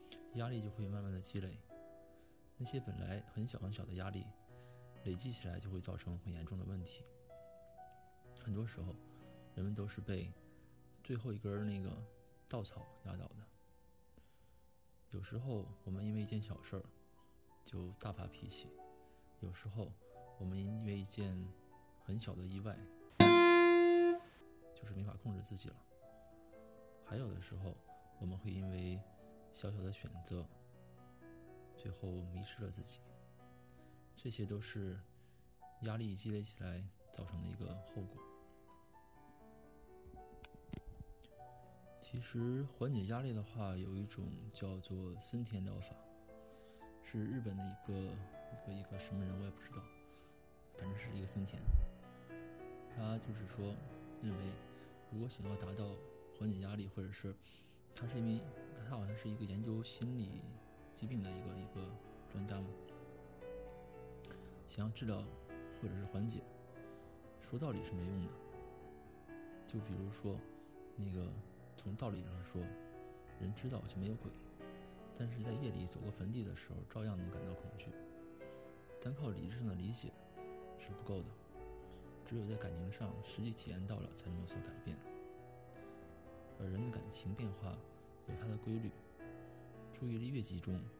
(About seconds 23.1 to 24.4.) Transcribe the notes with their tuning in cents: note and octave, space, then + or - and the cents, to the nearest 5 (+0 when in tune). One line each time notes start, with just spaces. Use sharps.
F4 -15